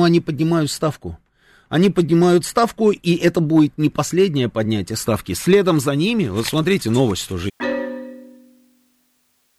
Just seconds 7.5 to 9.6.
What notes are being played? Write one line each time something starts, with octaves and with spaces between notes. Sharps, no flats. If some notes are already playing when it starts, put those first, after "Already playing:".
B3 D4 F#4 C5 C#5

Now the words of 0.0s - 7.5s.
они поднимают ставку. Они поднимают ставку, и это будет не последнее поднятие ставки. Следом за ними, вот смотрите, новость тоже